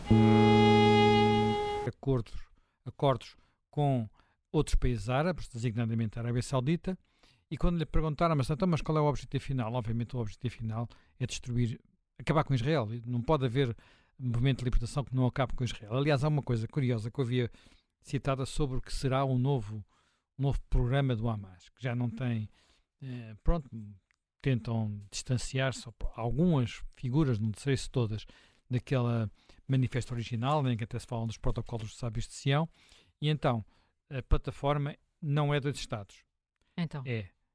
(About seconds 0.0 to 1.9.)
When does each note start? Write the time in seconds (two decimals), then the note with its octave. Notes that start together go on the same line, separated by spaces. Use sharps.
0.10 A2 G#4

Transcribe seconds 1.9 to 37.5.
acordos, acordos com outros países árabes, designadamente a Arábia Saudita, e quando lhe perguntaram, mas, então, mas qual é o objetivo final? Obviamente o objetivo final é destruir, acabar com Israel. Não pode haver movimento de libertação que não acabe com Israel. Aliás, há uma coisa curiosa que eu havia citada sobre o que será o novo, novo programa do Hamas, que já não tem. Eh, pronto, tentam distanciar-se, algumas figuras, não sei se todas, daquela manifesto original, em que até se falam dos protocolos de sábios de Sião, e então a plataforma não é dois Estados. Então. É,